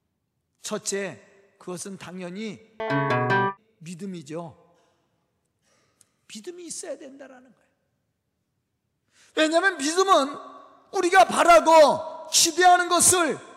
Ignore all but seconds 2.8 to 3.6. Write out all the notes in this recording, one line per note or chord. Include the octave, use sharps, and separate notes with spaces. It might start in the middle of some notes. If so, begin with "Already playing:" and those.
Already playing: A3
C#3
B2
G3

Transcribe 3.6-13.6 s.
믿음이죠. 믿음이 있어야 된다라는 거예요. 왜냐하면 믿음은 우리가 바라고 기대하는 것을